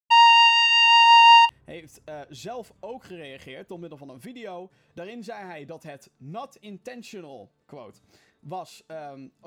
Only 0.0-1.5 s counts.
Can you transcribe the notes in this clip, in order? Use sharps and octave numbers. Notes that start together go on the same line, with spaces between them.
A#5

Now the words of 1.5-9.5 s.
heeft eh, zelf ook gereageerd door middel van een video. Daarin zei hij dat het not intentional, quote, was ehm,